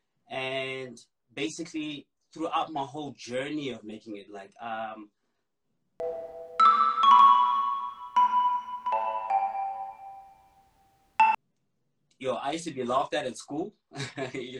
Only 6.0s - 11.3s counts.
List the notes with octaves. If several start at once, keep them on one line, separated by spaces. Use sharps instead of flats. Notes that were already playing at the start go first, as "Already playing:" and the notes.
Already playing: B4 E5 G5
E6
D6
C#6
B5
C#6
B5
B5
C#5 E5 G5 A5
G5
A5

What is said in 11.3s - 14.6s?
yo, I used to be laughed at at school. you